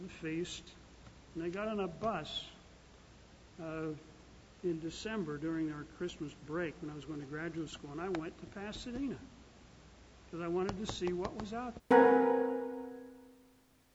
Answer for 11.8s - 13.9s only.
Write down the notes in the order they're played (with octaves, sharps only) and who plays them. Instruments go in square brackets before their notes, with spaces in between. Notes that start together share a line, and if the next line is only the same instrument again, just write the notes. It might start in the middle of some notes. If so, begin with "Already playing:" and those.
[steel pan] C4 A#4 B4 F#5 G#5 A#5